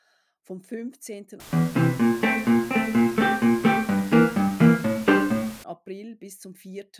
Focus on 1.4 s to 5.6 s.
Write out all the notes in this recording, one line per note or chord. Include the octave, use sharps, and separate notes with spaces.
E2
C3 E3
A#2
A3 C4
A#2
A3 C4
A#2
A3 C4 G4
A#2
A3 C4 G4
G2
E3 A#3
G2
E3 A#3
A2
G3 D4 G4 C5
A2